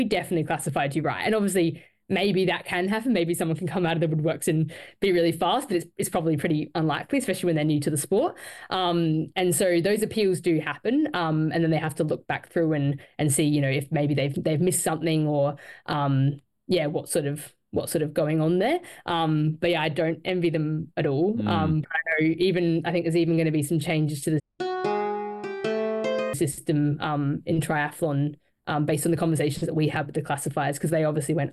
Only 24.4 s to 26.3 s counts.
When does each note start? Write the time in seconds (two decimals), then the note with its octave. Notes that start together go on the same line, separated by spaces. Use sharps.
24.60 F#4
24.84 G#3
25.44 G4
25.64 A3
26.04 C5
26.18 D#5